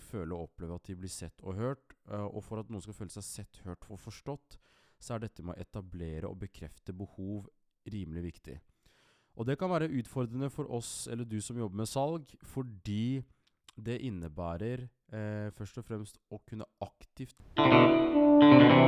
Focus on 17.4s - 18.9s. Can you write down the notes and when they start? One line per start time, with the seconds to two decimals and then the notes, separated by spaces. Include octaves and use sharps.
17.58 D3 E4
17.65 C3
17.72 B2 D3
18.14 D4
18.42 D3
18.52 C3
18.60 B2 D3
18.70 C3 E3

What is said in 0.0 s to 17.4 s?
føle og oppleve at de blir sett og hørt. Eh, og for at noen skal føle seg sett, hørt og forstått, så er dette med å etablere og bekrefte behov rimelig viktig. Og det kan være utfordrende for oss eller du som jobber med salg, fordi det innebærer eh, først og fremst å kunne aktivt